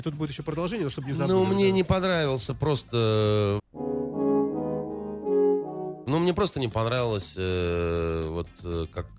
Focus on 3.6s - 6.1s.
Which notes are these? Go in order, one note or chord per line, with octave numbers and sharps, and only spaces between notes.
D#2 C#3 B3 G#4
F#2 D#3 G#3 C#4 G#4
D#2 D#3 G#3 B3 D#4
D#2 D#3 G#3 D#4
F#3 C#4 G#4
D#3 F#3 D#4 F#4